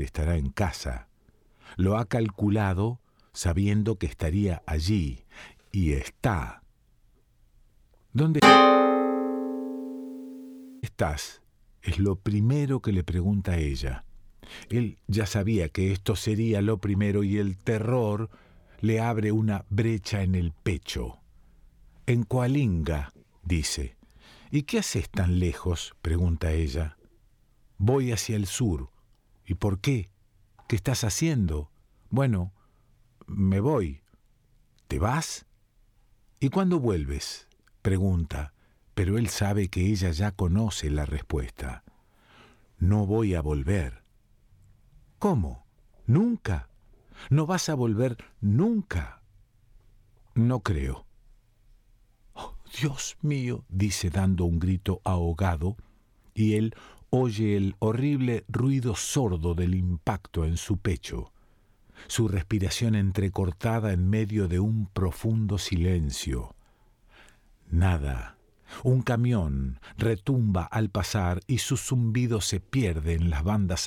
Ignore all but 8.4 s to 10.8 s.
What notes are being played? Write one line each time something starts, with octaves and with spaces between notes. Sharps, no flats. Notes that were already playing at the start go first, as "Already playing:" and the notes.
C4 F#4 G#4 A4 D5